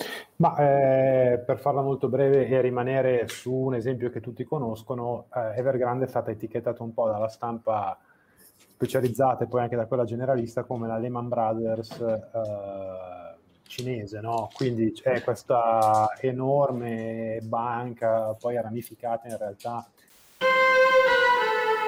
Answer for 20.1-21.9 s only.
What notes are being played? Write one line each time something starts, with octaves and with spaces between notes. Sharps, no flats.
C5
B4
A4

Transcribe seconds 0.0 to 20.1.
Ma eh, per farla molto breve e rimanere su un esempio che tutti conoscono, eh, Evergrande è stata etichettata un po' dalla stampa specializzata e poi anche da quella generalista come la Lehman Brothers eh, cinese, no? Quindi c'è questa enorme banca, poi ramificata in realtà